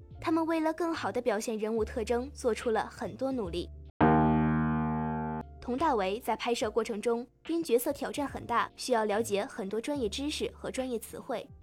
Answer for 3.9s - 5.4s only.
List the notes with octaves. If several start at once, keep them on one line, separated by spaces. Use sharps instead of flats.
D#2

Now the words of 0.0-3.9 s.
他们为了更好地表现人物特征，做出了很多努力。